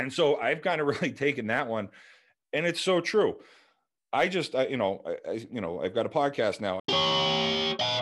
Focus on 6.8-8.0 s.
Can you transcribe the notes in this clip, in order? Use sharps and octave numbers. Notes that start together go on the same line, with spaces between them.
G4 C#5
D#5 F#5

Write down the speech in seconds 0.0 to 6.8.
and so i've kind of really taken that one and it's so true. I just I, you know I, I, you know i've got a podcast now.